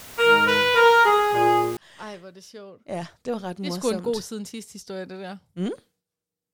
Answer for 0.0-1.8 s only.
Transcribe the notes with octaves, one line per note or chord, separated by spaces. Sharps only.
G#2 D#3 A#4
B4
A#4
G#4
A#2 G#4